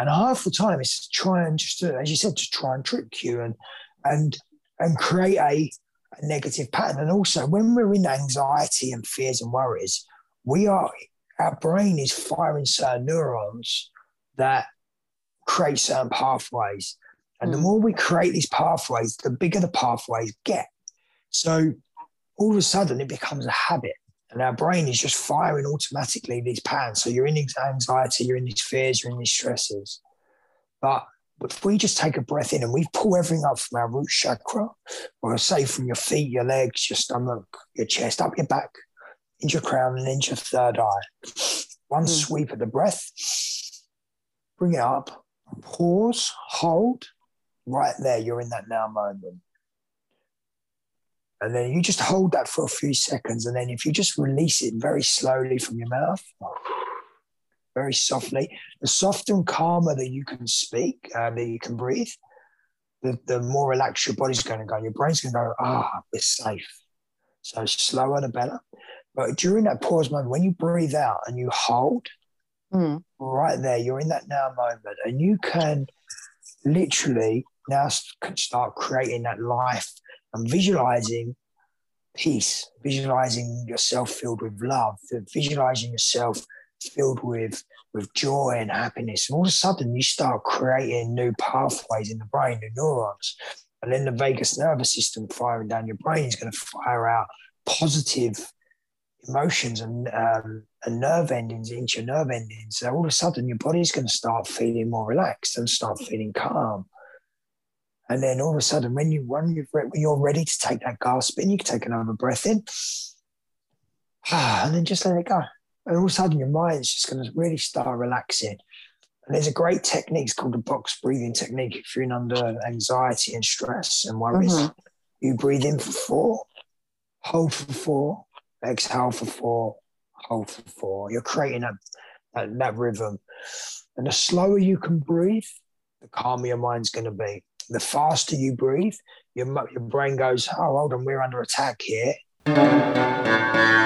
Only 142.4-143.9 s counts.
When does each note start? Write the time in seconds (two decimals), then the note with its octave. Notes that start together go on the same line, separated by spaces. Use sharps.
142.46 D3
142.55 C#3
142.64 B2
142.95 B2
143.25 A2
143.54 A2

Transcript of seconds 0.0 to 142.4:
And half the time, it's to try and just, to, as you said, to try and trick you and and and create a a negative pattern. And also, when we're in anxiety and fears and worries, we are our brain is firing certain neurons that create certain pathways. And the Mm. more we create these pathways, the bigger the pathways get. So all of a sudden, it becomes a habit. And our brain is just firing automatically these patterns. So you're in these anxiety, you're in these fears, you're in these stresses. But if we just take a breath in and we pull everything up from our root chakra, or say from your feet, your legs, your stomach, your chest, up your back, into your crown, and into your third eye. One Mm. sweep of the breath, bring it up, pause, hold, right there, you're in that now moment. And then you just hold that for a few seconds. And then if you just release it very slowly from your mouth, very softly, the softer and calmer that you can speak, uh, that you can breathe, the, the more relaxed your body's going to go. Your brain's going to go, ah, we're safe. So slower the better. But during that pause moment, when you breathe out and you hold, Mm. right there, you're in that now moment, and you can literally now start creating that life and visualizing peace, visualizing yourself filled with love, visualizing yourself filled with with joy and happiness. And all of a sudden, you start creating new pathways in the brain, new neurons, and then the vagus nervous system firing down your brain is going to fire out positive emotions and um, and nerve endings into your nerve endings. So all of a sudden, your body's going to start feeling more relaxed and start feeling calm. And then all of a sudden, when you when you've re- when you're ready to take that gasp in, you can take another breath in, and then just let it go. And all of a sudden, your mind's just going to really start relaxing. And there's a great technique it's called the box breathing technique. If you're in under anxiety and stress and worries, mm-hmm. you breathe in for four, hold for four, exhale for four, hold for four. You're creating that, that, that rhythm. And the slower you can breathe, the calmer your mind's going to be. The faster you breathe, your, your brain goes, oh, hold on, we're under attack here.